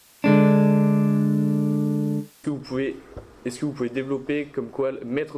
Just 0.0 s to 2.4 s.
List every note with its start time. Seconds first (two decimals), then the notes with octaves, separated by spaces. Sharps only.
0.24 D3 G#3 D4